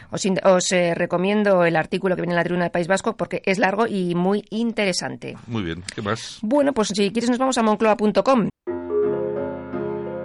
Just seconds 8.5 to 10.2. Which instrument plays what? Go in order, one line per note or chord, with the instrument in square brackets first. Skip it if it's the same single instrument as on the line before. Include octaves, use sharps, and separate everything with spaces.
[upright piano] F2 [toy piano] F4
[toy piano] G#4
[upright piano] C#3 F3 G#3
[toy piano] C5
[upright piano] F2 [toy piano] C#5
[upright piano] C#3 F3 G#3
[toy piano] C5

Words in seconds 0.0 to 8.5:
Os, os, eh, recomiendo el artículo que viene en la tribuna del País Vasco porque es largo y muy interesante. Muy bien, ¿qué más? Bueno, pues si quieres nos vamos a moncloa.com.